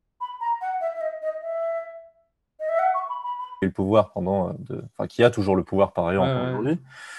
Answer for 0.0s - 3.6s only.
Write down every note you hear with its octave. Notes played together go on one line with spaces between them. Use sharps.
B5
A#5
F#5
E5
E5
D#5
D#5
E5
D#5
E5
F#5
C#6
B5
B5
B5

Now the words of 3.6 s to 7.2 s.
a eu le pouvoir pendant, de, enfin qui a toujours le pouvoir par ailleurs aujourd'hui.